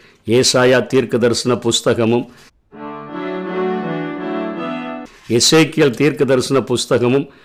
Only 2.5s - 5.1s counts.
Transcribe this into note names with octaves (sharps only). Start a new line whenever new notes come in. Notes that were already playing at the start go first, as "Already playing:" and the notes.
D3 A3 D4
F#3 D4 E4
F#3 A3 D4 F#4
E3 D4
F#3 A3 D4 E4
E3 B3 D4 E5